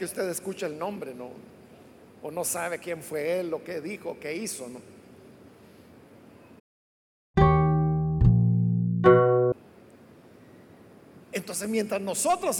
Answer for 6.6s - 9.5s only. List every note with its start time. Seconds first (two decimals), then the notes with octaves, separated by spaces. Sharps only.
7.37 D#2 D#3 G4 C#5
8.21 A#2 F3
9.04 B2 F#4